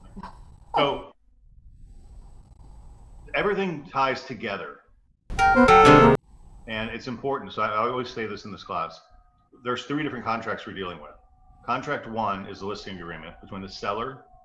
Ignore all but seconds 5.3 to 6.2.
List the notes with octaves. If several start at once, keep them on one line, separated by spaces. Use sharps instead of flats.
A#4 G5
B3 C5
F#3 A4 G5
C3 D#3 G#3 D4
A#3